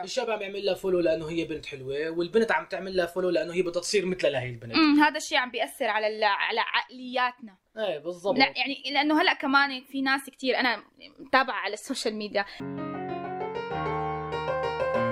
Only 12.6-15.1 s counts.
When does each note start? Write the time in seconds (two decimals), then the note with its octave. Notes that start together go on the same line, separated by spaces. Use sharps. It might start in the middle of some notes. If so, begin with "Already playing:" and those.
Already playing: F#2 C#3
12.78 D#4
12.94 F#4
13.09 F4
13.24 F#4
13.40 A4
13.55 A#4
13.70 D#2 D#3 A#4
13.86 A4
14.32 A#4
14.48 C5
14.63 A#4
14.80 C5
14.94 A#2 C5